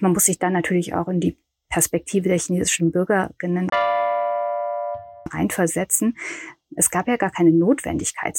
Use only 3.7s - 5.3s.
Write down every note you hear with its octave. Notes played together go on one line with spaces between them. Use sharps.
D5 F5 B5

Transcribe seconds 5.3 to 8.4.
reinversetzen. Es gab ja gar keine Notwendigkeit,